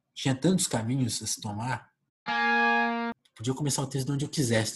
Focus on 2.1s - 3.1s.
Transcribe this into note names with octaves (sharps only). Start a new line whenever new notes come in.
A#3 G#5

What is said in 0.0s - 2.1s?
tinha tantos caminhos a se tomar,